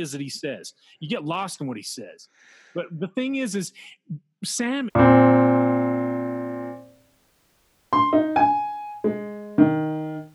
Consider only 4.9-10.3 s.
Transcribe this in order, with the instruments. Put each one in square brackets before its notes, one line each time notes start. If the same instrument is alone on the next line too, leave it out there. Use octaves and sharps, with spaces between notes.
[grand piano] A#2 C4
[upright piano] C6
D#4
G#5
G#3
D#3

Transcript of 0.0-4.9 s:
is that he says, you get lost in what he says. But the thing is, is Sam